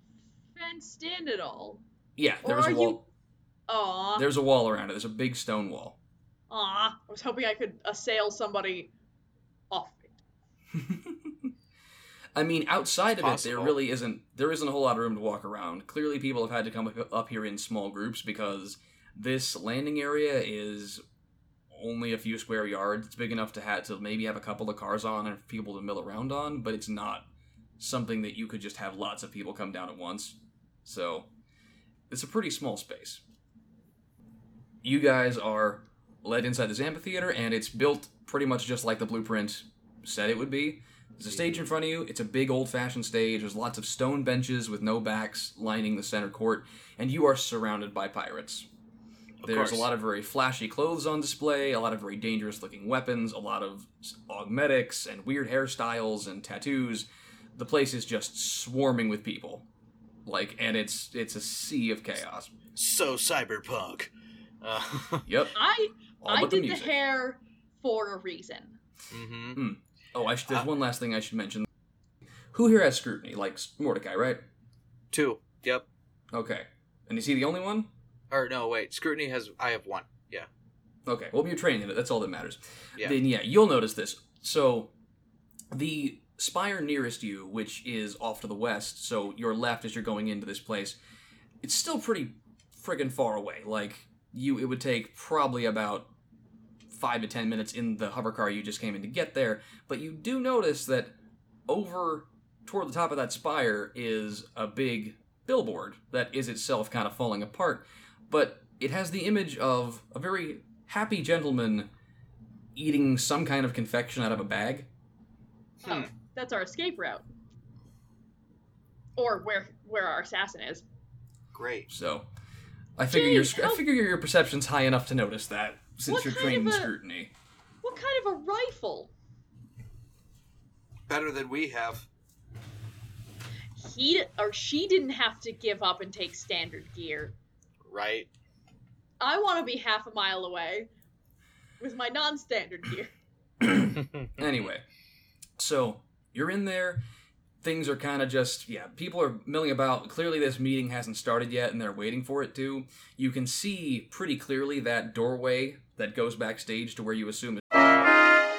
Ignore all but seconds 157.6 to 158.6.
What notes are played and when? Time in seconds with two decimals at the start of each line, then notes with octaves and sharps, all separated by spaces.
157.73 A#2 C#3 A#3 C#4 D#5 E5
158.05 D#4 F4 G#4 D#5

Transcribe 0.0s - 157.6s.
fenced in at all? Yeah, Or there's are a wall. You? Aw, There's a wall around it. There's a big stone wall. aw. I was hoping I could assail somebody off it. I mean, outside of it, there really isn't. There isn't a whole lot of room to walk around. Clearly, people have had to come up- up here in small groups because this landing area is only a few square yards. It's big enough to have to maybe have a couple of cars on and people to mill around on, but it's not something that you could just have lots of people come down at once. So, it's a pretty small space. You guys are led inside this amphitheater, and it's built pretty much just like the blueprint said it would be. There's a stage in front of you. It's a big old fashioned stage. There's lots of stone benches with no backs lining the center court, and you are surrounded by pirates. There's course. a lot of very flashy clothes on display, a lot of very dangerous looking weapons, a lot of augmetics and weird hairstyles and tattoos. The place is just swarming with people. Like and it's it's a sea of chaos. So cyberpunk. Uh, Yep. I All I but the did the hair for a reason. hmm Oh, I should, there's one last thing I should mention. Who here has scrutiny? Like Mordecai, right? Two. Yep. Okay. And is he the only one? Or no, wait. Scrutiny has. I have one. Yeah. Okay, well, you're trained in it. That's all that matters. Yeah. Then, yeah, you'll notice this. So, the spire nearest you, which is off to the west, so your left as you're going into this place, it's still pretty friggin' far away. Like, you, it would take probably about five to ten minutes in the hover car you just came in to get there. But you do notice that over toward the top of that spire is a big billboard that is itself kind of falling apart, but it has the image of a very happy gentleman eating some kind of confection out of a bag. Oh, that's our escape route. Or where where our assassin is. Great. So, I figure your Jeez, I how- figure your perception's high enough to notice that since What you're trained in scrutiny. What kind of a rifle? Better than we have. He or she didn't have to give up and take standard gear. Right. I want to be half a mile away with my non-standard gear. Anyway, so you're in there. Things are kind of just, yeah, people are milling about. Clearly, this meeting hasn't started yet, and they're waiting for it to. You can see pretty clearly that doorway that goes backstage to where you assume a